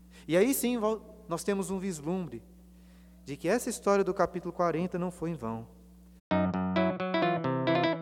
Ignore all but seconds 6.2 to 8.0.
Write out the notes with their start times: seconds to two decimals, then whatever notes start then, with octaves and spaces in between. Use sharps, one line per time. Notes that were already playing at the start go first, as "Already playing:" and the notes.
6.31 F#2 D#4
6.54 F#2
6.76 F#3 E4
7.00 F#3
7.14 E4
7.22 E3 F4
7.44 C3
7.67 E3 E4
7.75 F4
7.84 E4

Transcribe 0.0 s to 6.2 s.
E aí sim, nós temos um vislumbre de que essa história do capítulo 40 não foi em vão,